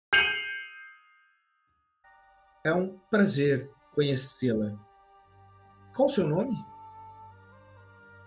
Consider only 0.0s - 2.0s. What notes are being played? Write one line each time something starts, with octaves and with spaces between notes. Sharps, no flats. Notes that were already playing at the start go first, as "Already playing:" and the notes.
G6 C7 C#7 D#7 F7 F#7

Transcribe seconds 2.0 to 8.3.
É um prazer conhecê-la. Qual o seu nome?